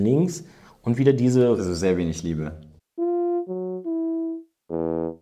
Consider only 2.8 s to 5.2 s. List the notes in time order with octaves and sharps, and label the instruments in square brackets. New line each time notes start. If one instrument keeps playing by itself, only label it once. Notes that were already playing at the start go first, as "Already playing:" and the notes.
[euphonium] F4
F#3
E4
E2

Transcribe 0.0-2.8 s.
Links und wieder diese Also sehr wenig Liebe.